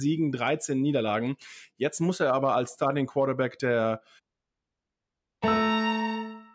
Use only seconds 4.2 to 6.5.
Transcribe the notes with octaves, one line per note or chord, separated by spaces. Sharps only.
A3 A#5 E6